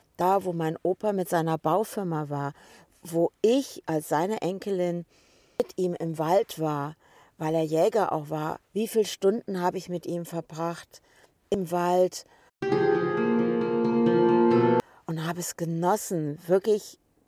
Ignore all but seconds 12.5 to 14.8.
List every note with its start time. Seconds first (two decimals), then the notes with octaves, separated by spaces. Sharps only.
12.62 G4
12.72 F3 G#4
12.95 F3
13.17 A#3
13.39 F3
13.61 A#3
13.84 A#3
14.06 F3
14.29 A#3
14.51 B2 A4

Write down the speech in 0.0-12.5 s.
da wo mein Opa mit seiner Baufirma war, wo ich als seine Enkelin mit ihm im Wald war, weil er Jäger auch war. Wie viele Stunden habe ich mit ihm verbracht im Wald